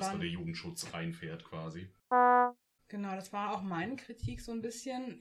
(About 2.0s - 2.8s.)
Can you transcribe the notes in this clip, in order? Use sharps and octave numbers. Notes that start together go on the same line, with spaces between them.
B3